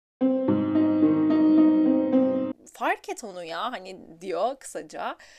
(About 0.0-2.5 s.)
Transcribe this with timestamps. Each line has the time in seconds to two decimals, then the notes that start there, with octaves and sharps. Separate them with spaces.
0.21 C4
0.48 G#2
0.75 D#4
1.02 D#3
1.30 D#4
1.58 D#4
1.86 C4
2.12 C4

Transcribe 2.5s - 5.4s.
fark et onu ya hani diyor kısaca